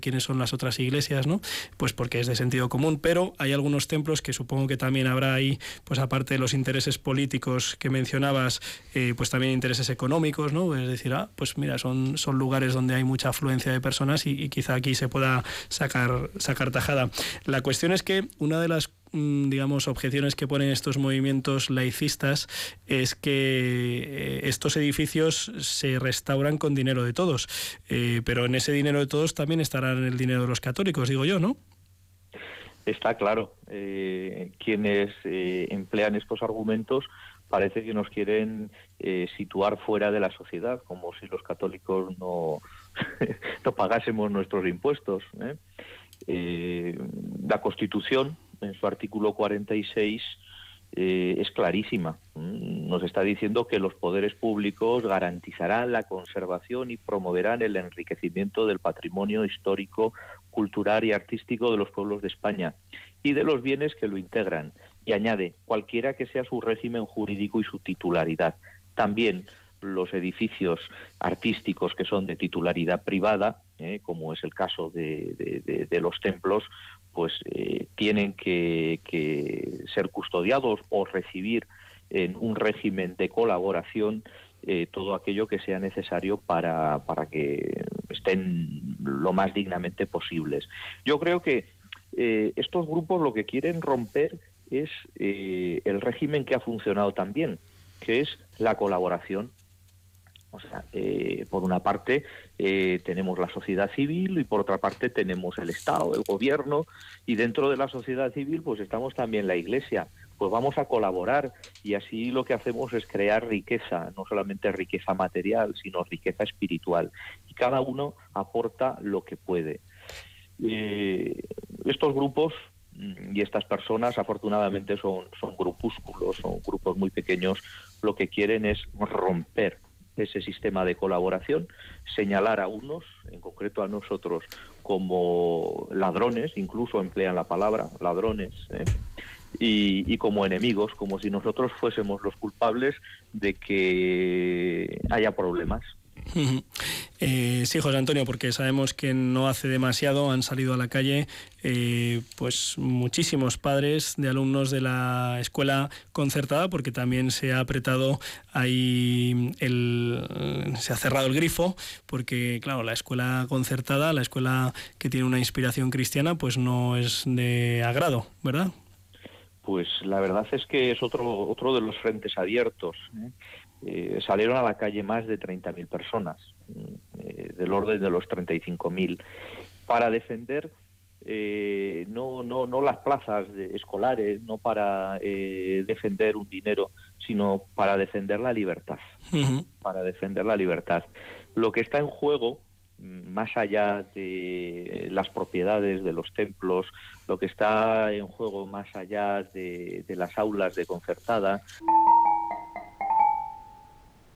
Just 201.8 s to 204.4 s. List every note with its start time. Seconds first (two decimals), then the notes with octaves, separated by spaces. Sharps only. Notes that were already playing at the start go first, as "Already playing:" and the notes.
Already playing: E4
201.88 A5
202.07 A#5
202.25 G#5
202.51 F#5
202.76 F#5
203.01 G5
203.10 A5
203.19 G#5